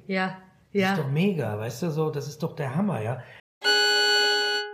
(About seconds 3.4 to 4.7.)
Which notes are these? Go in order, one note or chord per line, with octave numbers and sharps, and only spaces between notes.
G#4 F#6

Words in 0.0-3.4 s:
Ja. Ja. Das ist doch mega, weißt du, so, das ist doch der Hammer, ja.